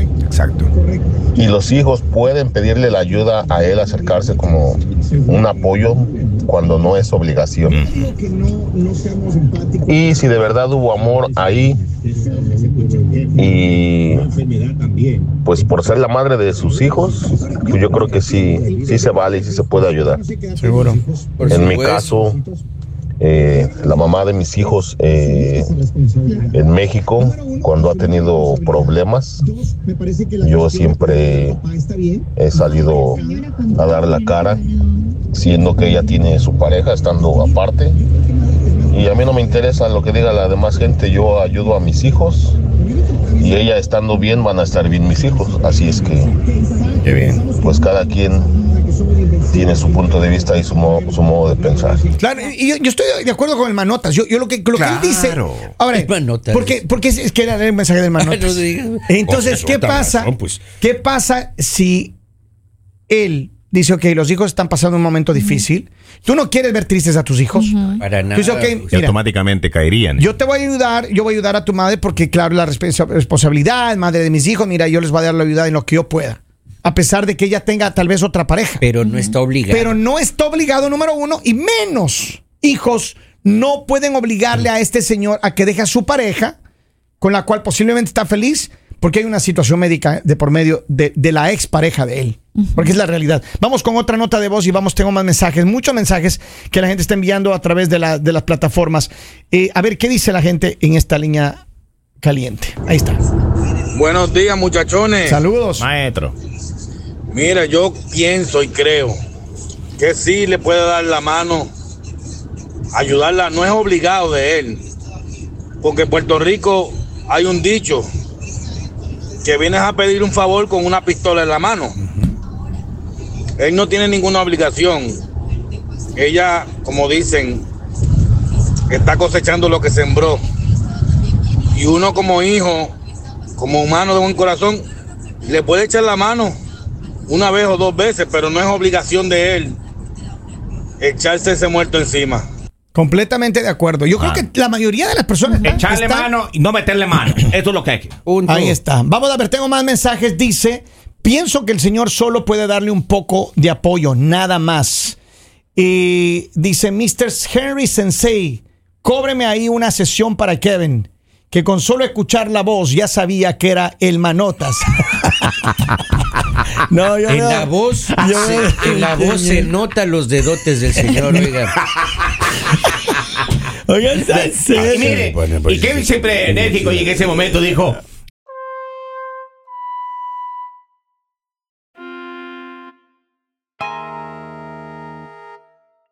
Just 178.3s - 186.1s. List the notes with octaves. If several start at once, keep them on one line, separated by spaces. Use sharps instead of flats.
C5
B5
C4 F4
D#2 G#4 A#4 E5 G#5 A#5 C6